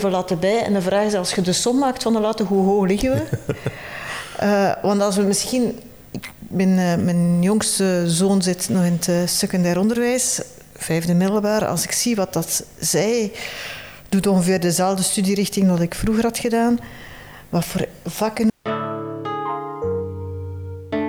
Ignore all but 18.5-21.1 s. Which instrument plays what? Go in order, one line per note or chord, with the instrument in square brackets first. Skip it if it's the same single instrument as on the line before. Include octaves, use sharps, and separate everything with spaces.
[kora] A2 D3 E4
G#4
[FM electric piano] F5 A#5 C6
F#2 A#4
[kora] A3 [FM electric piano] D4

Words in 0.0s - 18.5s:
veel latten bij. En de vraag is, als je de som maakt van de latten, hoe hoog liggen we? uh, want als we misschien... Ik ben, uh, mijn jongste zoon zit nog in het uh, secundair onderwijs, vijfde middelbaar. Als ik zie wat dat zij doet, ongeveer dezelfde studierichting dat ik vroeger had gedaan. Wat voor vakken